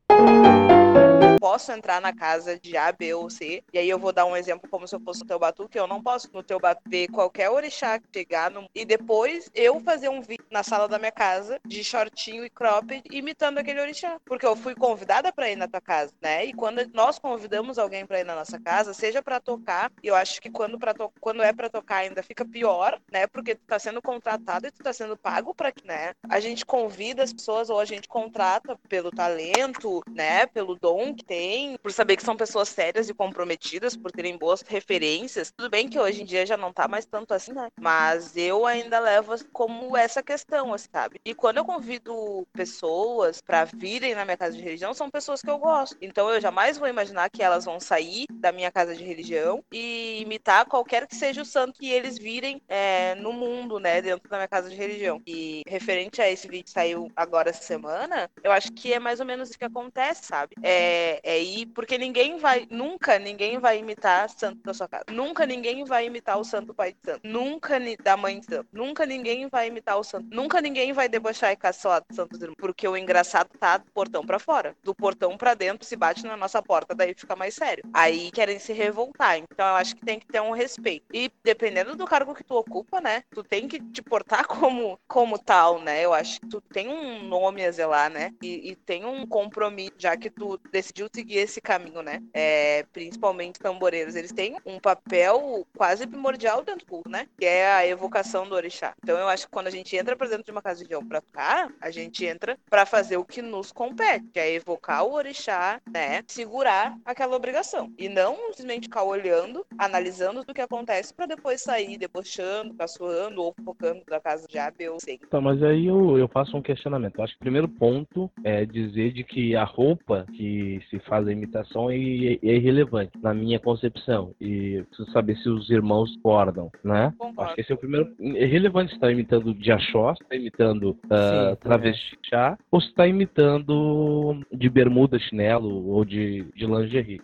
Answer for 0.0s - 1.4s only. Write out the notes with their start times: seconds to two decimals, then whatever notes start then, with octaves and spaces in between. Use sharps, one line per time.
0.10 G#4 G#5
0.18 A#3
0.27 G#4 G#5
0.43 G2 G4 G5
0.69 G2 F4 F5
0.95 E3 C#4 C#5
1.21 E3 G4 G5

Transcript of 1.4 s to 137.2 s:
posso entrar na casa de A, B ou C. E aí eu vou dar um exemplo como se eu fosse no teu batuque. Eu não posso no teu batuque ver qualquer orixá chegar no... e depois eu fazer um vídeo na sala da minha casa de shortinho e cropped imitando aquele orixá. Porque eu fui convidada para ir na tua casa, né? E quando nós convidamos alguém para ir na nossa casa, seja para tocar, eu acho que quando, pra to... quando é para tocar ainda fica pior, né? Porque tá sendo contratado e tu tá sendo pago para né? A gente convida as pessoas ou a gente contrata pelo talento, né? Pelo dom que tem, por saber que são pessoas sérias e comprometidas, por terem boas referências. Tudo bem que hoje em dia já não tá mais tanto assim, né? Mas eu ainda levo como essa questão, assim, sabe? E quando eu convido pessoas para virem na minha casa de religião, são pessoas que eu gosto. Então eu jamais vou imaginar que elas vão sair da minha casa de religião e imitar qualquer que seja o santo que eles virem é, no mundo, né? Dentro da minha casa de religião. E referente a esse vídeo que saiu agora essa semana, eu acho que é mais ou menos isso que acontece, sabe? É, é ir porque ninguém vai, nunca ninguém vai imitar santo da sua casa. Nunca ninguém vai imitar o santo pai de santo. Nunca da mãe de santo. Nunca ninguém vai imitar o santo. Nunca ninguém vai debochar e caçoar do santos irmãos, porque o engraçado tá do portão para fora. Do portão para dentro se bate na nossa porta, daí fica mais sério. Aí querem se revoltar. Então eu acho que tem que ter um respeito. E dependendo do cargo que tu ocupa, né? Tu tem que te portar como, como tal, né? Eu acho que tu tem um nome a zelar, né? E, e tem um compromisso, já que tu decidiu seguir esse caminho, né? É, principalmente tamboreiros, eles têm um papel quase primordial dentro do culto, né? Que é a evocação do orixá. Então eu acho que quando a gente entra pra dentro de uma casa de religião pra tocar, a gente entra para fazer o que nos compete, que é evocar o orixá, né? Segurar aquela obrigação. E não simplesmente ficar olhando, analisando o que acontece para depois sair debochando, caçoando ou focando da casa de A, B ou C. Tá, mas aí eu, eu faço um questionamento. Eu acho que o primeiro ponto é dizer de que a roupa que se faz a imitação é, é irrelevante, na minha concepção. E preciso saber se os irmãos concordam, né? Concordo. Acho que esse é o primeiro. É relevante se tá imitando Diachó, se tá imitando uh, Sim, travesti chá, ou se tá imitando de bermuda, chinelo ou de, de lingerie.